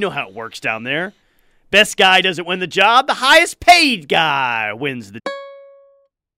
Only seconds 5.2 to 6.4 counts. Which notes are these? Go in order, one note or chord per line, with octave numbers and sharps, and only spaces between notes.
C#5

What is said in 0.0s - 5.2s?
know how it works down there. Best guy doesn't win the job. The highest paid guy wins the